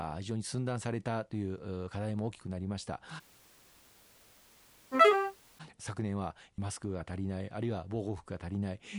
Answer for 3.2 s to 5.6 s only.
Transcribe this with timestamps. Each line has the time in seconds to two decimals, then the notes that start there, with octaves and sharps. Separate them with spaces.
4.92 C4
4.99 E5
5.05 G#4
5.11 G4